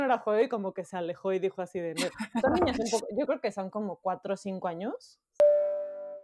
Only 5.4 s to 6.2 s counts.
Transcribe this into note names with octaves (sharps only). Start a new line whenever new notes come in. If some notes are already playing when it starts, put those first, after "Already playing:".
Already playing: D3 G3 B3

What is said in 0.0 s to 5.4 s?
era juego y como que se alejó y dijo así de, "No". son niñas un poco, yo creo que son como cuatro o cinco años,